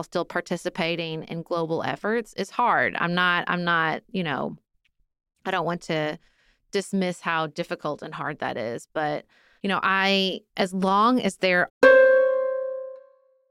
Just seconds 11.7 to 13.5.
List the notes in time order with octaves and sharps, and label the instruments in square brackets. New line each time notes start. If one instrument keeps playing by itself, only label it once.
[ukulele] C5 C#5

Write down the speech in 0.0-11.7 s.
still participating in global efforts is hard. I'm not I'm not, you know, I don't want to dismiss how difficult and hard that is, but you know, I as long as there